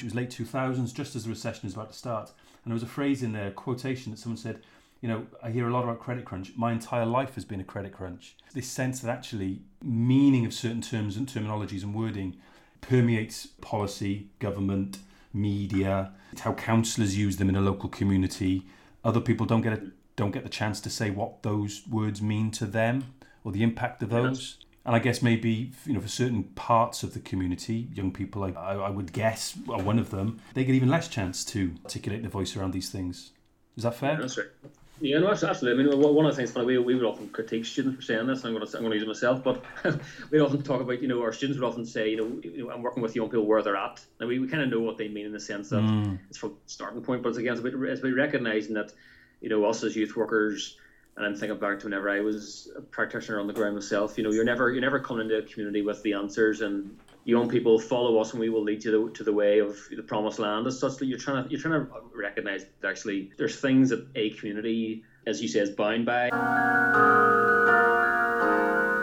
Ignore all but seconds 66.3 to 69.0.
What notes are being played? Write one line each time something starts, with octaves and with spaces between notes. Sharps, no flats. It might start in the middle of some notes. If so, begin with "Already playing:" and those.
Already playing: B2 F#3 A#3 C#4 F#4
F#6
F#6
F6 G#6
F#6
A#2 G#3 C#4 D#6
F6
F6
F#6
A#3 F4 A#4 F#6
F6 G#6
F3 G#3 D#4 F#6
F6
F#6